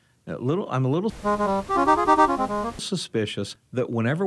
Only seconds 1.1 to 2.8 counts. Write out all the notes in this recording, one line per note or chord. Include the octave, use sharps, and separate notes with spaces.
G#3
G#3
G3
G4
C#4 F4
D#4 G4
F4 G#4
D#4 G4
D#4 G4
C#4 F4
G#3 C4
G#3
A#3